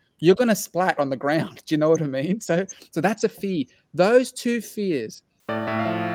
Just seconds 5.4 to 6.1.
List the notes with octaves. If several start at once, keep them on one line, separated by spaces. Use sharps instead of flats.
A2 D5
A2 E5
F5
F3 E5